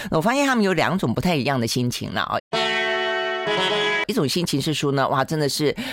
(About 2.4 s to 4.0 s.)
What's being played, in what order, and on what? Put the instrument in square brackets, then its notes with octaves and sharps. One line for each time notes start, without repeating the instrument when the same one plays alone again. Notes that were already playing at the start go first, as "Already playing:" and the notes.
[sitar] A3 [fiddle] F#4
[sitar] G#3 [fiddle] E4
[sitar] F#3
G#3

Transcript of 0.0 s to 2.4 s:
我发现他们有两种不太一样的心情了啊。